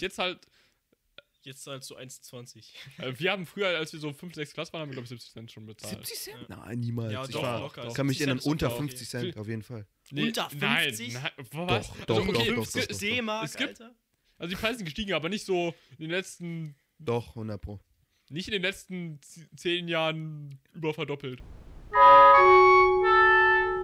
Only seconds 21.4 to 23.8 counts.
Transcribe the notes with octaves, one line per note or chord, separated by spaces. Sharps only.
G#4 C#5 B5 A#6
F#4 G#5 C#6
A4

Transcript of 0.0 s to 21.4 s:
Jetzt halt, Jetzt zahlst du 1,20. äh, wir haben früher, als wir so 5, 6 Klasse waren, haben wir, glaube ich, 70 Cent schon bezahlt. 70 Cent? Nein, niemals. Ja, ich doch, war, locker. kann mich 70 erinnern, unter doch okay. 50 Cent, auf jeden Fall. Unter 50? Nein, nein, was? Doch, also, doch, okay, doch, doch, gibt- doch. D-Mark, Es gibt- Alter. Also die Preise sind gestiegen, aber nicht so in den letzten, Doch, 100 Pro. nicht in den letzten z- 10 Jahren über verdoppelt.